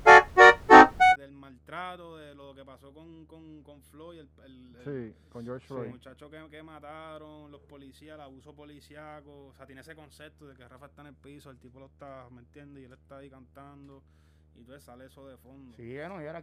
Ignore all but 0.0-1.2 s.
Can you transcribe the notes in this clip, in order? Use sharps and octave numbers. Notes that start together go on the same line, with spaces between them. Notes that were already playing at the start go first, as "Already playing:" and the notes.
F#4 A4 D5 F5 G#5
F#4 A#4 D5
C4 D#4 F#4 A4
F#5